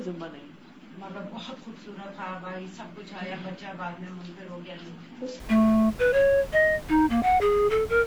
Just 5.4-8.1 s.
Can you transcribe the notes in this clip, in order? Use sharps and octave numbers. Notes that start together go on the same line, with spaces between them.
A3
B4
C#5
D#5
D#4
A#3
F#5
G#4
A4
A#4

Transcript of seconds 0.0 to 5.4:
ذمہ نہیں۔ مگر بہت خوبصورت تھا بھائی سب کچھ آیا بچہ بعد میں منکر ہو گیا نہیں۔